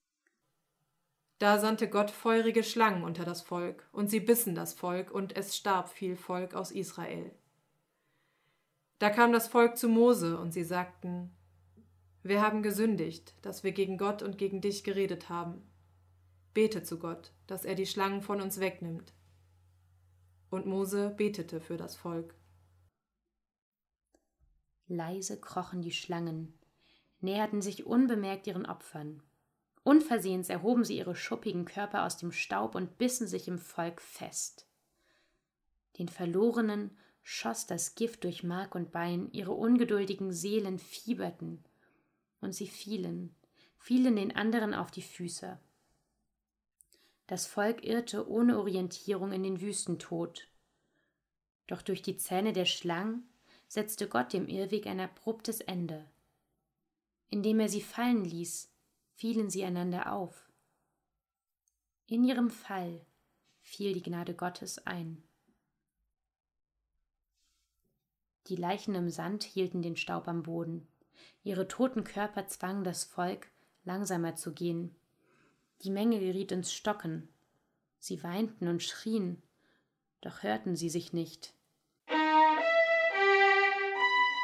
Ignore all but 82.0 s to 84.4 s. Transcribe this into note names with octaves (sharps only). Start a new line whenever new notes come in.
D#4
E5
G4
B5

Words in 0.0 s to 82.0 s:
Da sandte Gott feurige Schlangen unter das Volk, und sie bissen das Volk, und es starb viel Volk aus Israel. Da kam das Volk zu Mose, und sie sagten, Wir haben gesündigt, dass wir gegen Gott und gegen dich geredet haben. Bete zu Gott, dass er die Schlangen von uns wegnimmt. Und Mose betete für das Volk. Leise krochen die Schlangen, näherten sich unbemerkt ihren Opfern. Unversehens erhoben sie ihre schuppigen Körper aus dem Staub und bissen sich im Volk fest. Den Verlorenen schoss das Gift durch Mark und Bein, ihre ungeduldigen Seelen fieberten, und sie fielen, fielen den anderen auf die Füße. Das Volk irrte ohne Orientierung in den Wüstentod. Doch durch die Zähne der Schlangen setzte Gott dem Irrweg ein abruptes Ende. Indem er sie fallen ließ, fielen sie einander auf. In ihrem Fall fiel die Gnade Gottes ein. Die Leichen im Sand hielten den Staub am Boden. Ihre toten Körper zwangen das Volk, langsamer zu gehen. Die Menge geriet ins Stocken. Sie weinten und schrien, doch hörten sie sich nicht.